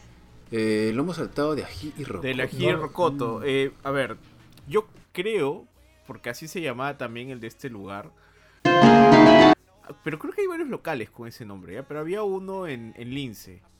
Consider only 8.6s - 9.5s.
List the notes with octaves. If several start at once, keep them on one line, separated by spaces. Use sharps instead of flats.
F4 C5
A#3 G#4 A#4 G#5
D#4 E4 F#4 F5
E5 G#5 B5
D#4 F#4 F#5 A5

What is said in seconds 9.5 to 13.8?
pero creo que hay varios locales con ese nombre, ¿ya? pero había uno en, en Lince,